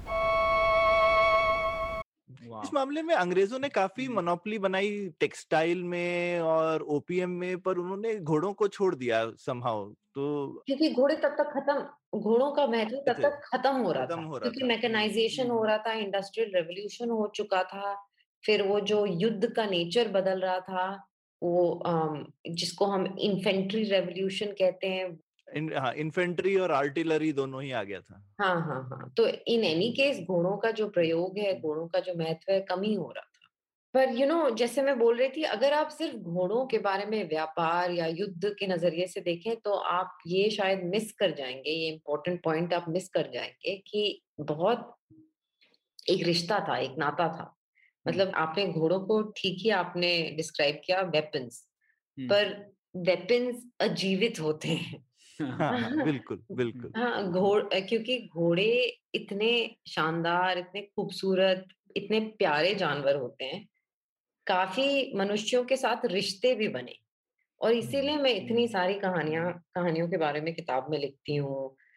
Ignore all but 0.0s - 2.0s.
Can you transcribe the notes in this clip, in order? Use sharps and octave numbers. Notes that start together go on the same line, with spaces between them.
E5 C#6